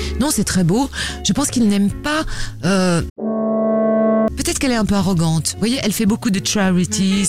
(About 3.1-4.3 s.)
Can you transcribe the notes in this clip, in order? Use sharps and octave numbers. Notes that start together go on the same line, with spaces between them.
D#2 D3 A3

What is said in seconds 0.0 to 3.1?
Non, c'est très beau. Je pense qu'il n'aime pas. euh,